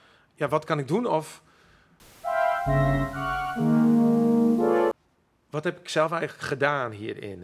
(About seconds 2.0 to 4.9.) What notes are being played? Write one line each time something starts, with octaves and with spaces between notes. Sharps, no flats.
E5 F5 G5 B5 C6
G1 C#3 E5 C6 A#6
F#5 C#6 D6 F6 F#6
D#3 G#3 A#3
F4 G#4 A4 B4 C#5 D5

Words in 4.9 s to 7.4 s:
wat heb ik zelf eigenlijk gedaan hierin?